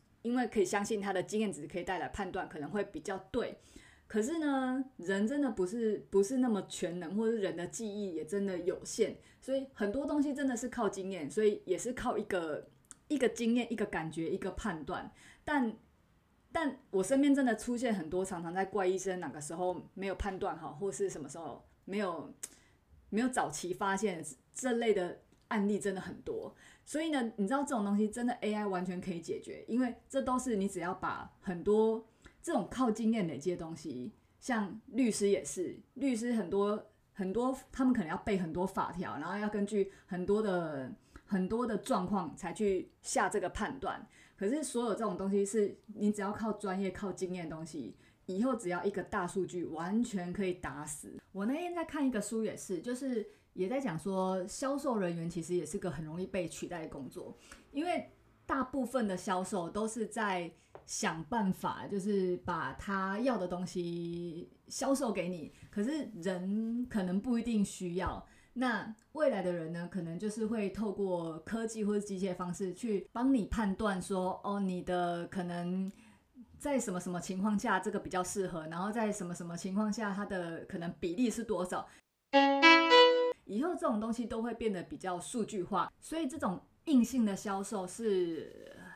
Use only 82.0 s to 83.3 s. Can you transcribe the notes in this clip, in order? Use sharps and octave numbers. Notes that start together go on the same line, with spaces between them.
C#4
E4
B4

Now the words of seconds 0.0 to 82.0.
因为可以相信他的经验值可以带来判断，可能会比较对。可是呢，人真的不是不是那么全能，或者人的记忆也真的有限，所以很多东西真的是靠经验，所以也是靠一个一个经验、一个感觉、一个判断。但但我身边真的出现很多，常常在怪医生哪个时候没有判断好，或是什么时候没有没有早期发现这类的。案例真的很多，所以呢，你知道这种东西真的 AI 完全可以解决，因为这都是你只要把很多 这种靠经验累积的东西，像律师也是，律师很多很多，他们可能要背很多法条，然后要根据很多的很多的状况才去下这个判断。可是所有这种东西是你只要靠专业、靠经验的东西，以后只要一个大数据，完全可以打死。我那天在看一个书，也是，就是。也在讲说，销售人员其实也是个很容易被取代的工作，因为大部分的销售都是在想办法，就是把他要的东西销售给你。可是人可能不一定需要，那未来的人呢，可能就是会透过科技或者机械方式去帮你判断说，哦，你的可能。在什么什么情况下这个比较适合，然后在什么什么情况下它的可能比例是多少？